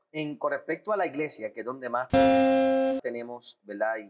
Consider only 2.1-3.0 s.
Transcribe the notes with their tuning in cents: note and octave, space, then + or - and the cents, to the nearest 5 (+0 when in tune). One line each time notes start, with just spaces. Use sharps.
C4 +25 F5 +0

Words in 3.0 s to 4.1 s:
tenemos, ¿verdad? Y